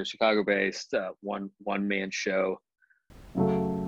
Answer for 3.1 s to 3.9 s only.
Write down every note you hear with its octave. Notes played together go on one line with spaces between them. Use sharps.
F#2 C#3 F#3 A3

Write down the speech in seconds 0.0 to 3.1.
They're Chicago based, uh, one one man show,